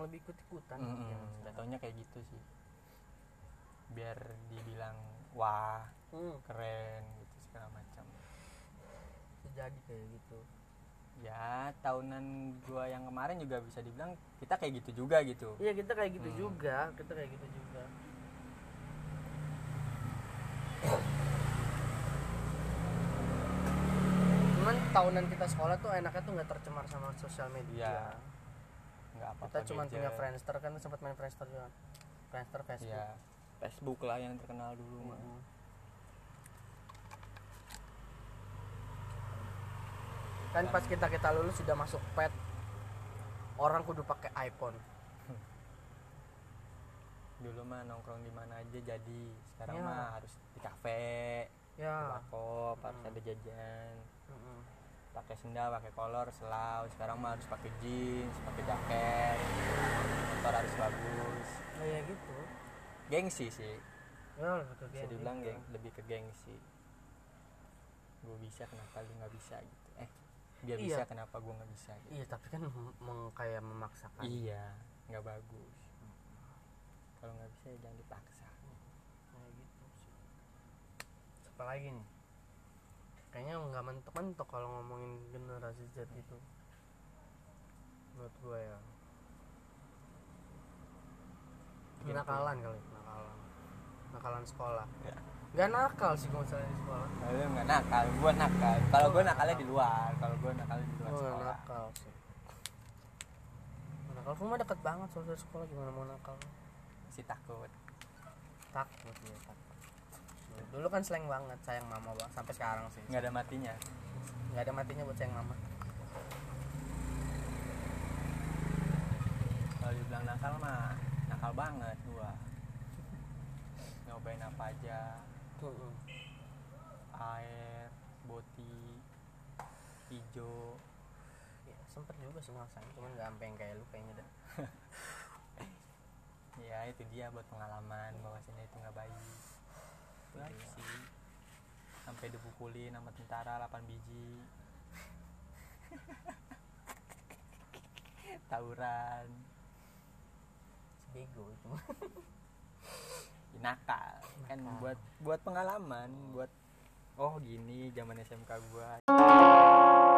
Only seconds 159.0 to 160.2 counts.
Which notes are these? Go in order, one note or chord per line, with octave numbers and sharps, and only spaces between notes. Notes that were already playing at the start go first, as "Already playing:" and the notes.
C#4
D3
C#4
F3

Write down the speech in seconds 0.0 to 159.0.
lebih ikut-ikutan. Mm-mm, yang sekarang. jatuhnya kayak gitu sih. Biar dibilang wah Hmm, keren gitu segala macam. bisa jadi kayak gitu. Ya tahunan gua yang kemarin juga bisa dibilang kita kayak gitu juga gitu. Iya, kita kayak gitu Hmm. juga, kita kayak gitu juga. Tahunan kita sekolah tuh enaknya tuh nggak tercemar sama sosial media. Iya. Nggak apa-apa. kita cuma punya Friendster kan sempat main Friendster juga. Friendster Facebook. Iya. Facebook lah yang terkenal dulu mah. Mm. Kan pas kita kita lulus sudah masuk pet orang kudu pakai iPhone. Dulu mah nongkrong di mana aja jadi. Sekarang Iya. mah harus di kafe, di Ya. warkop, harus Mm. ada jajan. Mm-mm. Pakai sendal pakai kolor selau. Sekarang mah harus pakai jeans pakai jaket. Motor harus bagus. Oh ya gitu? Gengsi sih. Ke bisa geng dibilang geng lebih ke gengsi. Gue bisa kenapa lu nggak bisa gitu? Eh dia Iya. bisa kenapa gue nggak bisa gitu? Iya tapi kan meng- kayak memaksakan. Iya nggak bagus. Kalau nggak bisa ya jangan dipaksa. Kayak gitu sih. Apa lagi nih kayaknya nggak mentok-mentok kalau ngomongin generasi Z itu menurut gue ya. Nakalan kali nakalan nakalan sekolah. Ya. nggak nakal sih kalau misalnya di sekolah. Kalau nggak nakal. Gue nakal. Kalau gue nakalnya di luar. Kalau gue nakalnya di luar gue nggak sekolah. nakal sih. Nakal. Rumah deket banget soal sekolah. Gimana mau nakal? Masih takut. Takut ya takut dulu kan slang banget sayang mama bang sampai sekarang sih. Nggak ada matinya? Nggak ada matinya buat sayang mama. Kalau dibilang nakal mah nakal banget gua. Nyobain apa aja? Air boti hijau. Ya sempet juga sih ngerasain cuman nggak sampai yang kayak lu kayaknya dah. Ya itu dia buat pengalaman bahwa sini itu nggak baik Iya. sih. Sampai dipukulin sama tentara 8 biji. Tawuran. Bego itu. Nakal. Kan buat buat pengalaman buat oh gini zaman SMK gua